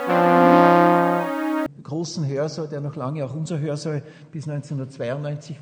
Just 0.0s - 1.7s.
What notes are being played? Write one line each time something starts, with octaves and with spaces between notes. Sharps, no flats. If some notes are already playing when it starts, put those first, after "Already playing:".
Already playing: B3 C#4
F3 C4 D4
C#4 D#4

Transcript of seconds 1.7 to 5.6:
großen Hörsaal, der noch lange auch unser Hörsaal bis 1992